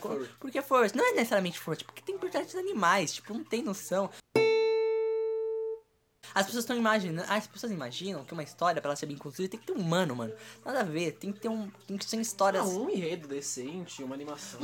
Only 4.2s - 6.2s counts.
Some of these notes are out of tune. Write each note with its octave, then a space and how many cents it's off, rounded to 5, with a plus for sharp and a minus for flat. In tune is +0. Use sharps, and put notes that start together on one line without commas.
A4 +15